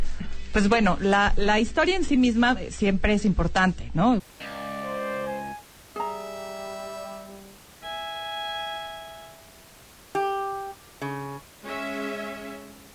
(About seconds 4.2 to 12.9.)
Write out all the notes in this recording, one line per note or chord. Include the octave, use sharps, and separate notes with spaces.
C#2 D5
C5
G#5
G3 G#4 E5 A#5
E5 G#5
G4
C#3
G#3 C#4 E5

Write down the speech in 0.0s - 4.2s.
Pues bueno, la, la historia en sí misma siempre es importante, ¿no?